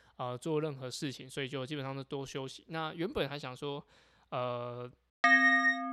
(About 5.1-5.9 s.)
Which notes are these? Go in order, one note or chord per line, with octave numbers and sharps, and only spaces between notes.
C4 A#6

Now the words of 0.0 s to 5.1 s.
呃做任何事情，所以就基本上都多休息。那原本还想说呃。